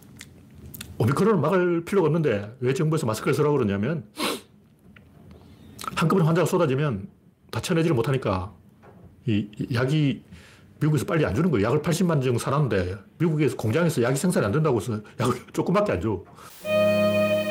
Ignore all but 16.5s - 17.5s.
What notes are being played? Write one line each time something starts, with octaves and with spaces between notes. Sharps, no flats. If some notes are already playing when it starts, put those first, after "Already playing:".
G#2 F3 D#5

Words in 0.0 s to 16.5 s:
오미크론을 막을 필요가 없는데 왜 정부에서 마스크를 쓰라고 그러냐면 한꺼번에 환자가 쏟아지면 다 쳐내지를 못하니까 이 약이 미국에서 빨리 안 주는 거예요. 약을 80만 정 사놨는데 미국에서 공장에서 약이 생산이 안 된다고 해서 약을 조금밖에 안 줘.